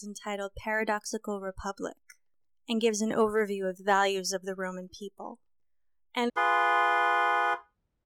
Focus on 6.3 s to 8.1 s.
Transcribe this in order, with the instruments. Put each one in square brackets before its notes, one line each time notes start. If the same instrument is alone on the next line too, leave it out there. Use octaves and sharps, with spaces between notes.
[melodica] F4 G#4 B4 C6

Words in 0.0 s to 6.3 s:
entitled Paradoxical Republic and gives an overview of the values of the Roman people and